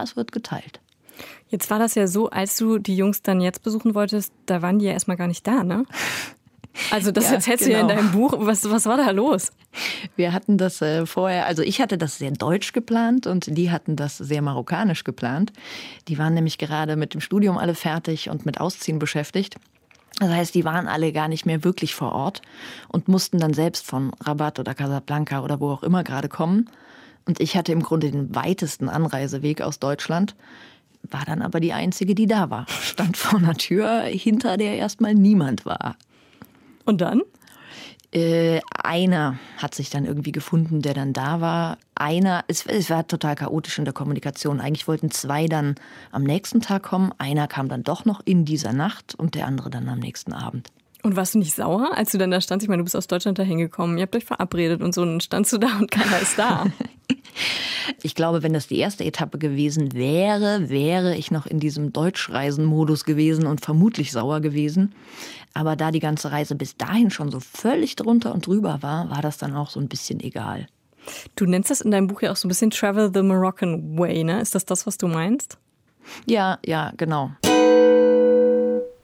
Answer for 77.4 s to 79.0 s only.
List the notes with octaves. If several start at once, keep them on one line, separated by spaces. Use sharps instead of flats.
A3 D#4 B4 F#5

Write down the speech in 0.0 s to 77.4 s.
ist, wird geteilt. Jetzt war das ja so, als du die Jungs dann jetzt besuchen wolltest, da waren die ja erstmal gar nicht da, ne? Also das ja, erzählst genau. du ja in genau. deinem Buch. Was, was war da los? Wir hatten das äh, vorher, also ich hatte das sehr deutsch geplant und die hatten das sehr marokkanisch geplant. Die waren nämlich gerade mit dem Studium alle fertig und mit Ausziehen beschäftigt. Das heißt, die waren alle gar nicht mehr wirklich vor Ort und mussten dann selbst von Rabat oder Casablanca oder wo auch immer gerade kommen. Und ich hatte im Grunde den weitesten Anreiseweg aus Deutschland, war dann aber die Einzige, die da war. Stand vor einer Tür, hinter der erstmal niemand war. Und dann? Äh, einer hat sich dann irgendwie gefunden, der dann da war. Einer, es, es, war total chaotisch in der Kommunikation. Eigentlich wollten zwei dann am nächsten Tag kommen. Einer kam dann doch noch in dieser Nacht und der andere dann am nächsten Abend. Und warst du nicht sauer, als du dann da standst? Ich meine, du bist aus Deutschland da hingekommen. Ihr habt euch verabredet und so, und dann standst du da und keiner ist da. Ich glaube, wenn das die erste Etappe gewesen wäre, wäre ich noch in diesem Deutschreisen-Modus gewesen und vermutlich sauer gewesen. Aber da die ganze Reise bis dahin schon so völlig drunter und drüber war, war das dann auch so ein bisschen egal. Du nennst das in deinem Buch ja auch so ein bisschen Travel the Moroccan Way, ne? Ist das das, was du meinst? Ja, ja, genau.